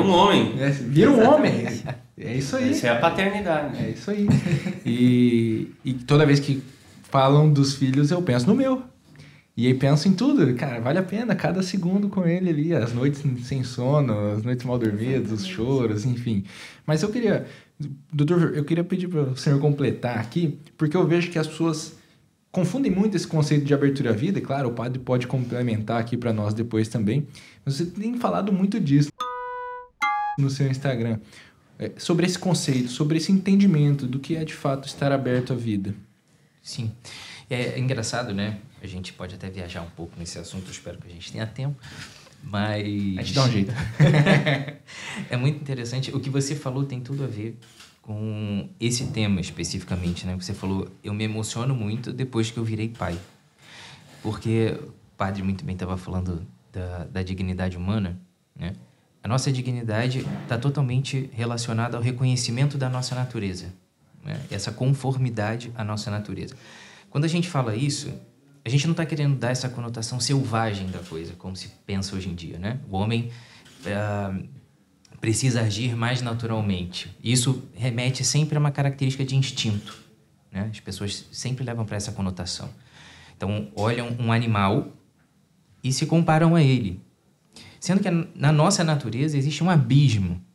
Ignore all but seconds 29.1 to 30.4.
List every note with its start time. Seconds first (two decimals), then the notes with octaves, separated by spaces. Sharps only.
29.20 B4 D#6
30.02 G#5 D6 F6 C7